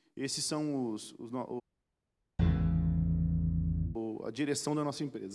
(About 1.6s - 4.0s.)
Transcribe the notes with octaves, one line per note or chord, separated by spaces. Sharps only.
G#1 E2 C#3 E3